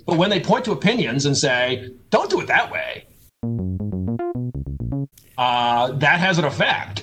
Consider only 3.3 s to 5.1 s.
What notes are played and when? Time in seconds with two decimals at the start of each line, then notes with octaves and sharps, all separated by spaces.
3.43 A#2
3.59 F#2
3.80 G#2
3.92 F#2
4.08 A#2
4.19 F4
4.35 B2
4.55 C#2
4.67 C#2
4.80 A#1
4.92 C#3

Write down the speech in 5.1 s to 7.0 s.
uh, that has an effect.